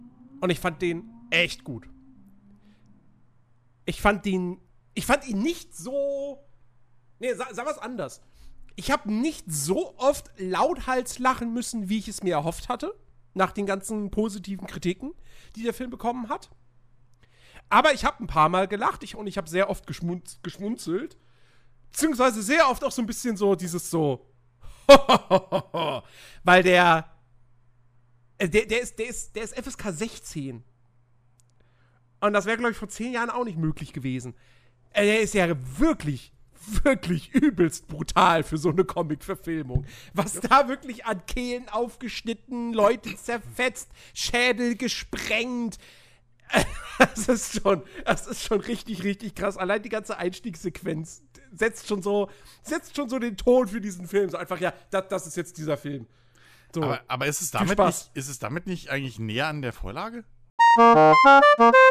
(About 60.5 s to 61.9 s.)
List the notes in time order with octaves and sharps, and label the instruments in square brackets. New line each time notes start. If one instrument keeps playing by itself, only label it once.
[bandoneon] A#5
A#3
D#3
C6
C#4
D5
A#3
C5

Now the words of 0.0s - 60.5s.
und ich fand den echt gut. Ich fand den. Ich fand ihn nicht so. Nee, sag, sag was anders. Ich habe nicht so oft lauthals lachen müssen, wie ich es mir erhofft hatte. Nach den ganzen positiven Kritiken, die der Film bekommen hat. Aber ich habe ein paar Mal gelacht ich, und ich habe sehr oft geschmunz geschmunzelt. Beziehungsweise sehr oft auch so ein bisschen so dieses so. Weil der, äh, der. Der ist, der ist, der ist FSK 16. Und das wäre, glaube ich, vor zehn Jahren auch nicht möglich gewesen. Äh, der ist ja wirklich, wirklich übelst brutal für so eine Comic-Verfilmung. Was da wirklich an Kehlen aufgeschnitten, Leute zerfetzt, Schädel gesprengt. Das ist schon, das ist schon richtig, richtig krass. Allein die ganze Einstiegssequenz setzt schon so, setzt schon so den Ton für diesen Film. So einfach, ja, das, das ist jetzt dieser Film. So. Aber, aber ist, es damit nicht, ist es damit nicht eigentlich näher an der Vorlage?